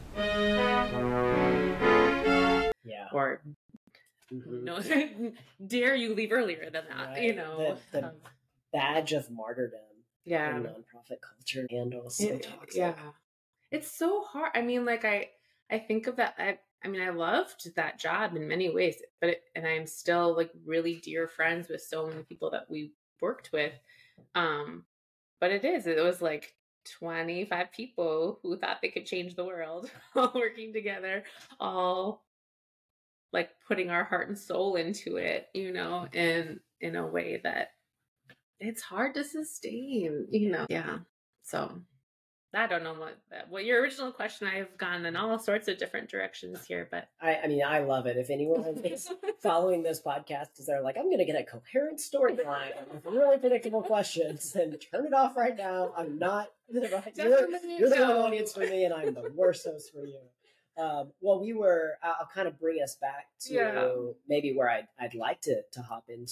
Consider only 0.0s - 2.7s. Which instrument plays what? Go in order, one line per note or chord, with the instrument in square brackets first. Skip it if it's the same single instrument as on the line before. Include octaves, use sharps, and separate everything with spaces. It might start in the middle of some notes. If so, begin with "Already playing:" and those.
[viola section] G#3 D#5
[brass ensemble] B3
B2
[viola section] D3 F#3 C#4
[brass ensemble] G#3 B3 A4 [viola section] C#4 F4
[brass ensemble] F#3 C#4 [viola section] A4 F5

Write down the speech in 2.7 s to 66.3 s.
Yeah. Or mm-hmm. no, dare you leave earlier than that, right. you know. The, the um, badge of martyrdom yeah. nonprofit culture handles so toxic. yeah. It's so hard. I mean like i i think of that i i mean i loved that job in many ways but it, and i'm still like really dear friends with so many people that we worked with. Um but it is it was like 25 people who thought they could change the world all working together all like putting our heart and soul into it you know in in a way that it's hard to sustain, you know. Yeah. So I don't know what what your original question. I've gone in all sorts of different directions here, but I, I mean, I love it. If anyone is following this podcast because they're like, I'm going to get a coherent storyline with really predictable questions, then turn it off right now. I'm not the right. You're, you're the audience for me, and I'm the worst host for you. Um, well, we were. I'll kind of bring us back to yeah. maybe where I'd I'd like to to hop into.